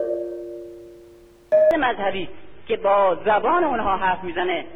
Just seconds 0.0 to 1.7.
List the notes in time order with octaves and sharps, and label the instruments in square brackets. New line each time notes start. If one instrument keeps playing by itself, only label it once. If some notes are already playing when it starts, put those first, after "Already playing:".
Already playing: [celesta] F4 A#4 C#5 D5
D#5